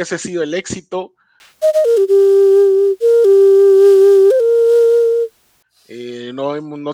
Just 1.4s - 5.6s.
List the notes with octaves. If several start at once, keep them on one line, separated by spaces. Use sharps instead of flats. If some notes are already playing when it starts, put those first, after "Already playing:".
D#5
D#5
A#4
G4
G4
A#4
G4
C5
A#4